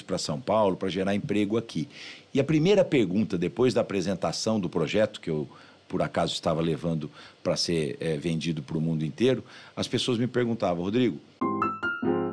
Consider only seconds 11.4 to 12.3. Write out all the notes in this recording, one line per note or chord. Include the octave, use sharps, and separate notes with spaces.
G#2 E3 G3 C4 C6
E6
F6
G#2 F3 G#3 C4